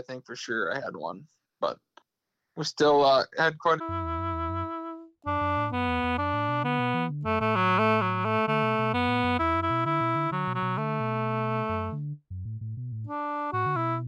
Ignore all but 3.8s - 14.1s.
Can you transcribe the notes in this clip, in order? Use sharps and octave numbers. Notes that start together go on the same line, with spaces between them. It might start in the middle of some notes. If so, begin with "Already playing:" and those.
Already playing: E4
F#2
E2
F#2
E2
F#2
F#2 D4
F#2
A2
F#2 B3
E2
E2
F#2 D4
A2
B2
D3 B3
B2
E3
D3
F#2 A3
A2 A3
F#3
A3
F#3
A3
D3 A3
B2
B2
F#2 B3
A2
F#2
E2 E4
F#2
E4
B2
D3 E4
B2
D3
D3 F#3
B2
F#3
B2
D3 A3
B2
F#2
D3
F#2
A2
A2
B2
A2
D4
A2 F#4
D3
B2 E4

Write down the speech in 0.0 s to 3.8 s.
think for sure I had one, but we still uh, had quite